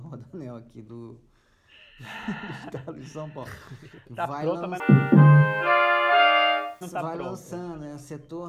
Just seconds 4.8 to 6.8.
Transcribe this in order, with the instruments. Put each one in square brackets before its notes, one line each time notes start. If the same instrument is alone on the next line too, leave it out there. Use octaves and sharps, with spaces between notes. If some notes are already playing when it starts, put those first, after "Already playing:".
Already playing: [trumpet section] D4 G4 A#4
[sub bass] C3
[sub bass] D3 [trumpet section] G#3 D#4 G#4 C5
[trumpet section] F4 G#4 D5 F5
D#4 G#4 D5 F5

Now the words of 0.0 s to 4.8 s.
Rodoanel aqui do, do estado de São Paulo. Tá vai pronta, mas